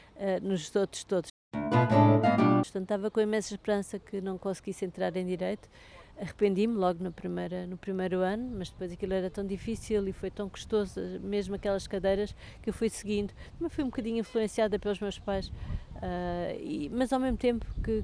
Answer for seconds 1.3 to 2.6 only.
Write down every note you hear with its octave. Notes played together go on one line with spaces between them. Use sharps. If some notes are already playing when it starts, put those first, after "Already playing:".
D2
B2 B3 F4 B4
A2 C3 G#3 C#4 D4 A4
G#2 B3 D#5 F5
B2 G3 D4 F4 G4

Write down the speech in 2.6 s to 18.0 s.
Portanto, estava com imensa esperança que não conseguisse entrar em Direito arrependi-me logo no, primeira, no primeiro ano, mas depois aquilo era tão difícil e foi tão custoso, mesmo aquelas cadeiras, que eu fui seguindo. Também fui um bocadinho influenciada pelos meus pais, uh, e, mas ao mesmo tempo que,